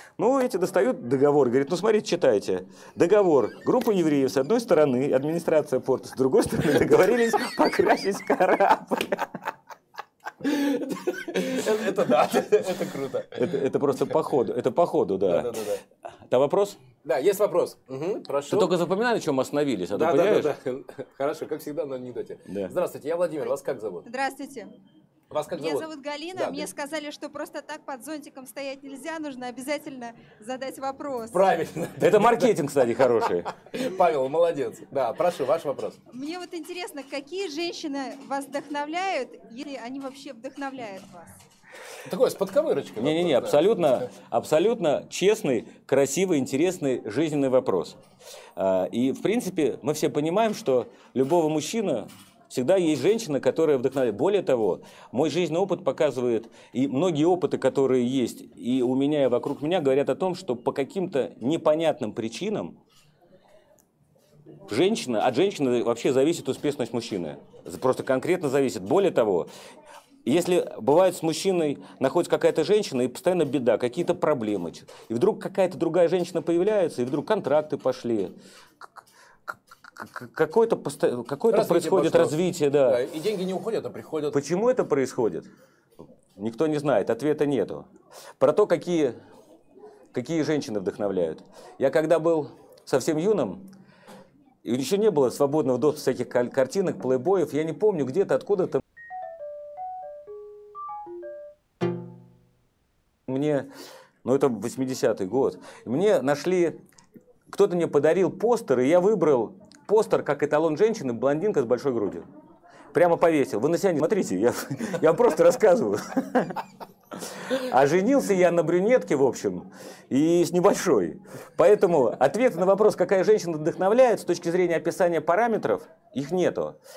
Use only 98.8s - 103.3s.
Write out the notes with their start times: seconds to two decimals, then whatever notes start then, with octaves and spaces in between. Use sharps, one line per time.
98.97 A#6
99.10 F#5
99.22 E5
99.40 D5
99.77 F#5
100.03 D5
100.27 G#4
100.75 D6
100.89 G#5
101.06 F4
101.23 D5
101.81 B2 F3 F4 G4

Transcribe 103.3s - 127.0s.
мне, ну это 80-й год, мне нашли, кто-то мне подарил постер, и я выбрал постер как эталон женщины, блондинка с большой грудью. Прямо повесил. Вы на себя не смотрите, я, я вам просто рассказываю. А женился я на брюнетке, в общем, и с небольшой. Поэтому ответ на вопрос, какая женщина вдохновляет, с точки зрения описания параметров, их нету.